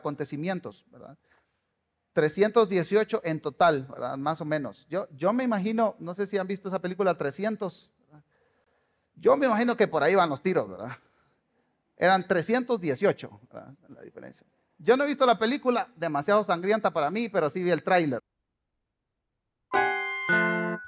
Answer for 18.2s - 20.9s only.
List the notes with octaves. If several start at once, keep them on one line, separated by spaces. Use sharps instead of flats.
G4 F#5 G#5 C6
F3 A3 F#6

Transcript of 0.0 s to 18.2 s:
acontecimientos, ¿verdad? 318 en total, ¿verdad? Más o menos. Yo, yo me imagino, no sé si han visto esa película 300, yo me imagino que por ahí van los tiros, ¿verdad? Eran 318, ¿verdad? La diferencia. Yo no he visto la película, demasiado sangrienta para mí, pero sí vi el tráiler,